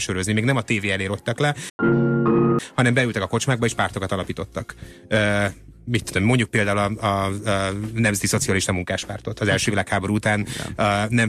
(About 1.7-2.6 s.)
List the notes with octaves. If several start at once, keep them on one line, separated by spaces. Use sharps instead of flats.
C#3 F3 A#3 C#4 F6
C#3 F3 A#3 C#4 D#6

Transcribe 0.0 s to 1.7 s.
sörözni. Még nem a tévé elé le,